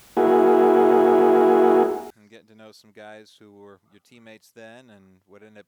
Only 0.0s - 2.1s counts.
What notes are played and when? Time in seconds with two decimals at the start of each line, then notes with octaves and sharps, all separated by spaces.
0.17 A#3 E4 F#4 G#4